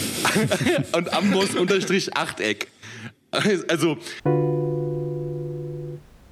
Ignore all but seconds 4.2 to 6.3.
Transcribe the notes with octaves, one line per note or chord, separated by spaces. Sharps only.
D3 F4 F#4 B4